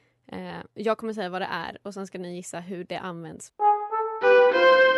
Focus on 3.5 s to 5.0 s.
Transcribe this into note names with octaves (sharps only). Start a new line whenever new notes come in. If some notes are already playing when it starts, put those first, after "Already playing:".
G#4
A4
G4 B4
F4 C5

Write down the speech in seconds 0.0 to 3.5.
Eh, jag kommer säga vad det är och sen ska ni gissa hur det används